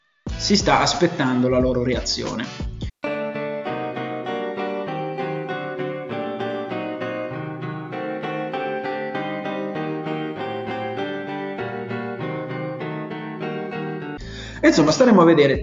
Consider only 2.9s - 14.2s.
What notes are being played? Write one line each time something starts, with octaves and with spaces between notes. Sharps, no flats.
D3 A3 D4
D3 A3 D4
C3 F#3 A#3 D#4 F#4
C3 F#3 A#3 D#4 F#4
G3 A#3 D4 F#4
G3 A#3 D4 F#4
D#3 F#3 C4 G4
D#3 F#3 C4 G4
D3 F#3 C4 F#4
D3 F#3 C4 F#4
A#2 F#3 A3 D4 G4
A#2 F#3 A3 D4 G4
A#2 F#3 C4 D#4 F#4
A#2 F#3 C4 D#4 F#4
C3 D#3 F#3
C3 D#3 F#3
D#3 A3 C4 F#4
D#3 A3 C4 F#4
D3 A3 C4 G4
D3 A3 C4 G4
D3 G3 C4 D#4 G4
D3 G3 C4 D#4 G4
D#3 F#3 A#3 D#4 G4
D#3 F#3 A#3 D#4 G4
A2 F#3 C4 G4
A2 F#3 C4 G4
D3 G3 D4 G4
D3 G3 D4 G4
A#2 G3 A#3 F#4
A#2 G3 A#3 F#4
C3 D#3 F#3 C4
C3 D#3 F#3 C4
D#3 F#3 A3
D#3 F#3 A3
D#3 G3 A#3 F#4
D#3 G3 A#3 F#4
D3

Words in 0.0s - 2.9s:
si sta aspettando la loro reazione.